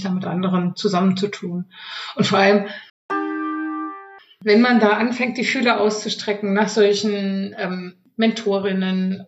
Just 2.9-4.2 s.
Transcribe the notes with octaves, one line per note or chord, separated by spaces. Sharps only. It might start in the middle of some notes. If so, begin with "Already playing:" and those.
D#4 G4 A5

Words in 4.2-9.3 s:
wenn man da anfängt, die Fühler auszustrecken nach solchen ähm, Mentorinnen